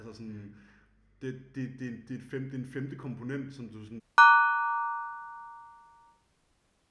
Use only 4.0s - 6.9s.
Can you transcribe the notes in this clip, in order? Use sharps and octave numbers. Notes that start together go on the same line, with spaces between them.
A#5 D6 F#6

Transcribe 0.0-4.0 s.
Altså sådan, det, det, det, det, er et femte, det er en femte komponent, som du, sådan